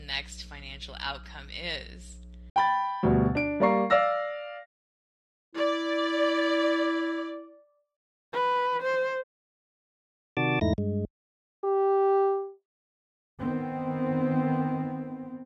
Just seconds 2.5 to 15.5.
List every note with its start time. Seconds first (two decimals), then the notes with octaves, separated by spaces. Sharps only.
2.56 G5 B5 A6
3.03 D2 B2 G3
3.35 D4 D7
3.60 G3 A#3 D5 A#5 C#6 C7
3.90 D5 F5 E6 A#6
5.56 E4 D5
8.33 B4
8.83 C5
10.37 C3 D#3 F#4 D5 A5 D6
10.61 E2 G#2 A3 D#4 E4 A#6
10.78 G2 G#3
11.64 G4
13.38 D#3 B3 C4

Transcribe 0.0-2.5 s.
next financial outcome is.